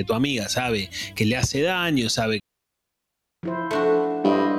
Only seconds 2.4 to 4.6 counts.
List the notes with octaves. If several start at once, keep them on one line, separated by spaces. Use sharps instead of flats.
F3 E4 C5
A3 D4 F#4
G2 E4 C5 D#5